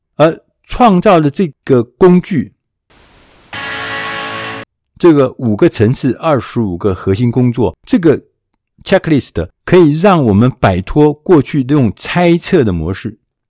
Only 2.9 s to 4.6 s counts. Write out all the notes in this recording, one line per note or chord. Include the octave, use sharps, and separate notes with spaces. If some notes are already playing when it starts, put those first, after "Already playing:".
A2 C#4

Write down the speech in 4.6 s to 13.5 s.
这个五个层次，二十五个核心工作，这个 checklist 可以让我们摆脱过去那种猜测的模式。